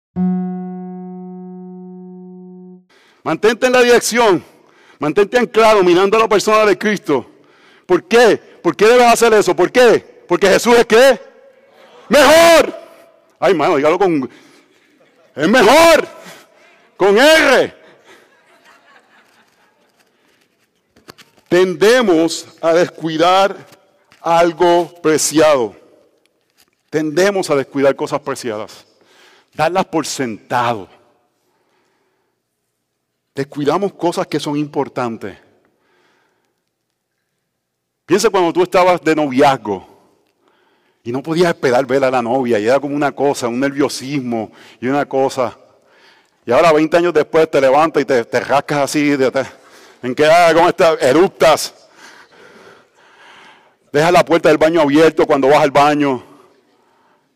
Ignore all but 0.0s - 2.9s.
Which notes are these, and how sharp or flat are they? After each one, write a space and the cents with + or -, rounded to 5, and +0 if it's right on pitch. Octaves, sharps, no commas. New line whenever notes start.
F#3 -25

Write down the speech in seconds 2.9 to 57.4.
Mantente en la dirección, mantente anclado mirando a la persona de Cristo. ¿Por qué? ¿Por qué debes hacer eso? ¿Por qué? Porque Jesús es qué? Mejor. Ay, mano, dígalo con... Es mejor. Con R. Tendemos a descuidar algo preciado. Tendemos a descuidar cosas preciadas. Darlas por sentado. Descuidamos cosas que son importantes. Piensa cuando tú estabas de noviazgo y no podías esperar ver a la novia y era como una cosa, un nerviosismo y una cosa. Y ahora 20 años después te levantas y te, rascas así, en qué ¿cómo estás? Eruptas. Deja la puerta del baño abierto cuando vas al baño.